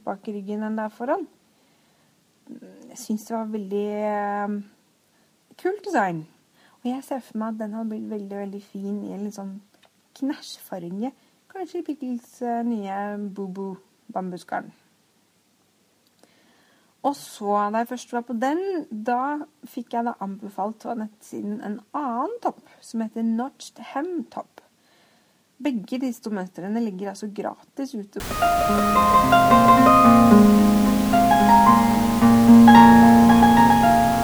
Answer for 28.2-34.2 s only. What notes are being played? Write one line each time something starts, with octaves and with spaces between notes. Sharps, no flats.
D#5
D#4 F5
D#5
G#3
D#5
F2 C5
C5
C3
F5
A#2 C5
C5
C4
D#5
A#2
G#3
D#4
C4
C3 F5
G#5
G#3
A#5
A#2 C6
D#4
A#2
A#3
G#5
F2 A#5
F3
F2 G#5
G#5
C3 A#5
G#5
D#4 F5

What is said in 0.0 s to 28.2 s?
bak ryggen enn det er foran. Jeg syns det var veldig eh, kult design. Og jeg ser for meg at den hadde blitt veldig veldig fin i en litt sånn knæsjfarge. Kanskje i Pickles eh, nye Boo-Boo bambusgarn. Og så, da jeg først var på den, da fikk jeg da anbefalt på nettsiden en annen topp som heter Notched Hem Top. Begge disse to mønstrene ligger altså gratis ute